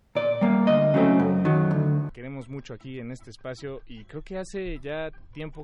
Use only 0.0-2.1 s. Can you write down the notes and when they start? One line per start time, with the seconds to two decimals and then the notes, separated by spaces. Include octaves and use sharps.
0.15 A#2 D5
0.41 G3 A#3
0.67 D2 D#5
0.94 C#3 F#3 A3 C4
1.20 F#2
1.45 D#3 F#3
1.71 D2